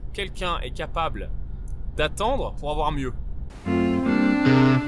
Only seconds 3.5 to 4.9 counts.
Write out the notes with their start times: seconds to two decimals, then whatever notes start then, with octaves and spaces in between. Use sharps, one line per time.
3.66 F#2 A3 C4 F4
4.06 G3 A#3 D4
4.46 C3 G#4 A#4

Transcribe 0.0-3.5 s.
quelqu'un est capable d'attendre pour avoir mieux.